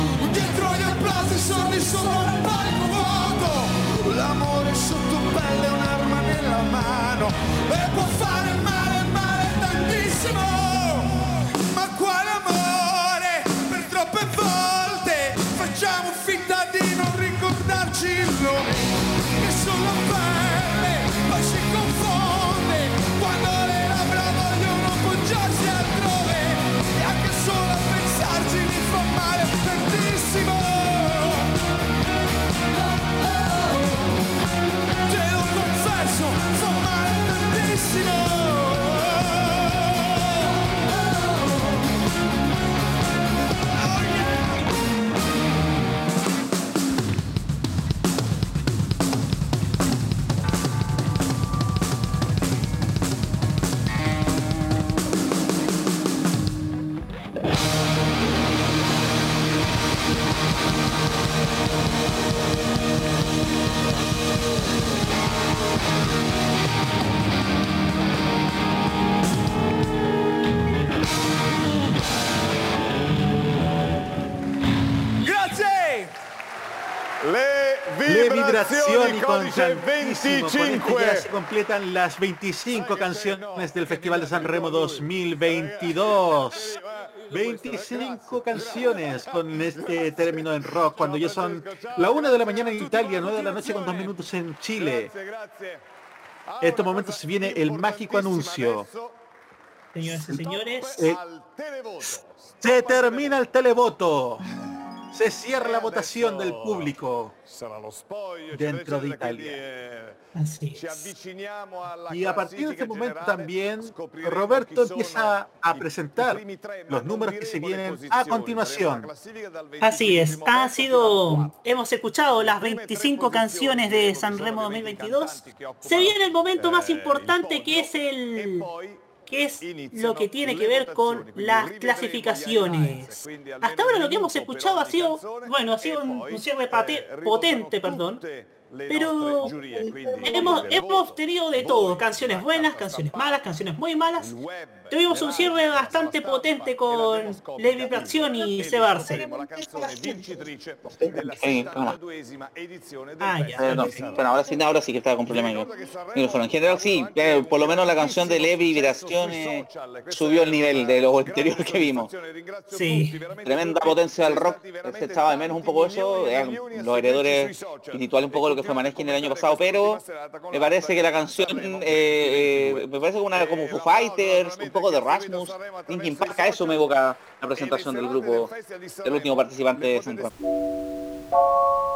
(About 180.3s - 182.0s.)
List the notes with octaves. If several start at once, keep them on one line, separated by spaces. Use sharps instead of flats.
D4 F#4 B4 E5
C#5 F5 A5 C#6